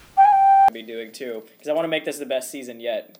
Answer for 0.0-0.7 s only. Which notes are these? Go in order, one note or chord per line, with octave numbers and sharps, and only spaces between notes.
G5
G#5
G5